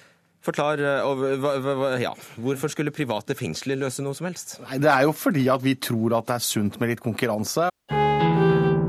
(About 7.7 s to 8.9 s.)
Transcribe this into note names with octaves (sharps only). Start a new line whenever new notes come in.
D2 G#4
E3
G4
D2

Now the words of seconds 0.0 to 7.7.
Forklar, eh, ja, Hvorfor skulle private fengsler løse noe som helst? Nei, Det er jo fordi at vi tror at det er sunt med litt konkurranse,